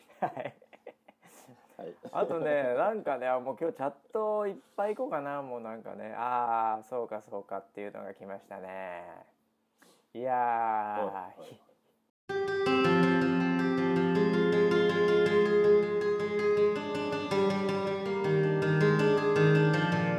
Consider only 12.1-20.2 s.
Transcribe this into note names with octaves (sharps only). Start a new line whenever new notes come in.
G4
G4
C4
F3
F3
F3
C4
G4
F3
F3
G#3
F4
G#3
F4
G#3
F4
G#3
G#4
G#3
G#3
G#4
G#3
G#4
G#3
D4
D4
D4
G3
G3
G3
G3
A#3
D#3
D4
D#3
G#3
D4
G#4
D#3
D4
F3
A#2